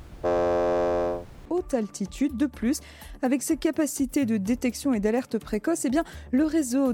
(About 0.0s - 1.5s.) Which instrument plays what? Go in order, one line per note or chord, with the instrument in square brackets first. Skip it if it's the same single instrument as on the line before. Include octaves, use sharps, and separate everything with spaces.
[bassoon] F2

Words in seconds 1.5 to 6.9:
haute altitude. De plus, avec ses capacités de détection et d'alerte précoce, eh bien, le réseau